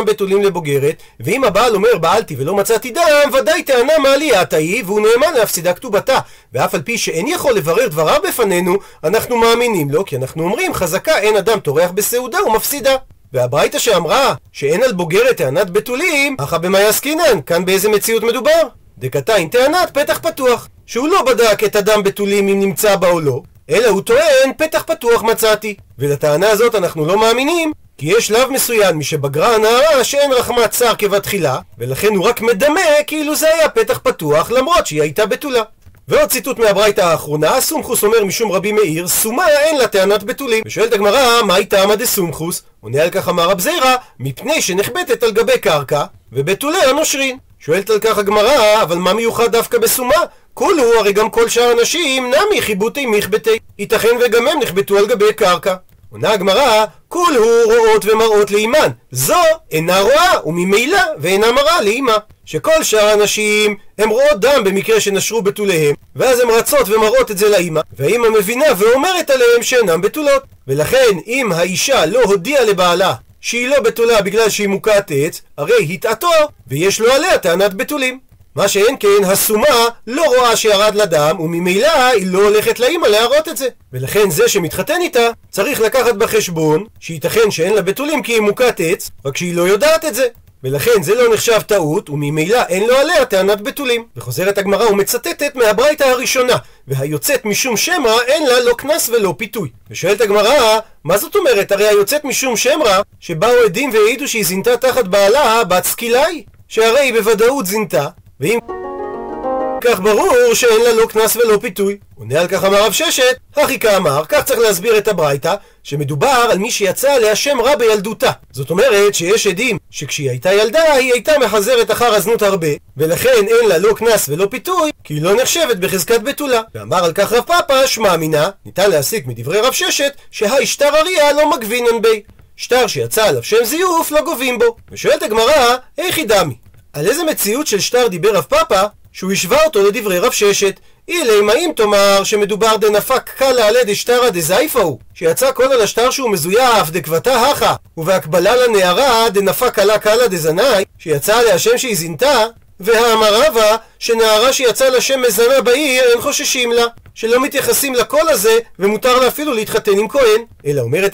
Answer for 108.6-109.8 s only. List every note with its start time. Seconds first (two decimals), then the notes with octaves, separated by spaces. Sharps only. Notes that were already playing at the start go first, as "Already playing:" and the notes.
Already playing: A#3
108.68 F#4 A#4
108.84 C#4
108.98 G#4 D#5
109.14 A#3
109.29 D#4 A#4
109.43 C4
109.59 D#4 A#4 D#5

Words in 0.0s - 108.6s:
בתולים לבוגרת, ואם הבעל אומר בעלתי ולא מצאתי דם, ודאי טענה מעלייתה היא, והוא נאמן להפסידה כתובתה. ואף על פי שאין יכול לברר דבריו בפנינו, אנחנו מאמינים לו, כי אנחנו אומרים חזקה אין אדם טורח בסעודה ומפסידה. והברייתא שאמרה שאין על בוגרת טענת בתולים, אחא במאי עסקינן, כאן באיזה מציאות מדובר? דקתיים טענת פתח פתוח, שהוא לא בדק את הדם בתולים אם נמצא בה או לא, אלא הוא טוען פתח פתוח מצאתי. ולטענה הזאת אנחנו לא מאמינים, כי יש שלב מסוים משבגרה הנערה שאין רחמת צר כבתחילה, ולכן הוא רק מדמה כאילו זה היה פתח פתוח למרות שהיא הייתה בתולה. ועוד ציטוט מהברייתא האחרונה, סומכוס אומר משום רבי מאיר, סומה אין לה טענת בתולים. ושואלת הגמרא, מהי טעמא דסומכוס? עונה על כך אמר רב זירא, מפני שנחבטת על גבי קרקע, ובתוליה נושרין. שואלת על כך הגמרא, אבל מה מיוחד דווקא בסומה? כולו, הרי גם כל שאר הנשים, נמי חיבותי מכבתי. ייתכן וגם הם נחבטו על גבי קרקע. עונה הגמרא, כולו רואות ומראות לאימן. זו אינה רואה, וממילא ואינה מראה לאימה. שכל שאר הנשים הן רואות דם במקרה שנשרו בתוליהם, ואז הן רצות ומראות את זה לאימא, והאימא מבינה ואומרת עליהם שאינם בתולות. ולכן, אם האישה לא הודיעה לבעלה שהיא לא בתולה בגלל שהיא מוכת עץ, הרי הטעתו, ויש לו עליה טענת בתולים. מה שאין כן, הסומה לא רואה שירד לה דם, וממילא היא לא הולכת לאימא להראות את זה. ולכן זה שמתחתן איתה, צריך לקחת בחשבון שייתכן שאין לה בתולים כי היא מוכת עץ, רק שהיא לא יודעת את זה. ולכן זה לא נחשב טעות, וממילא אין לו עליה טענת בתולים. וחוזרת הגמרא ומצטטת מהברייתא הראשונה, והיוצאת משום שמא אין לה לא קנס ולא פיתוי. ושואלת הגמרא, מה זאת אומרת? הרי היוצאת משום שמרא, שבאו עדים והעידו שהיא זינתה תחת בעלה, בת סקילה היא. שהרי היא בוודאות זינתה, ואם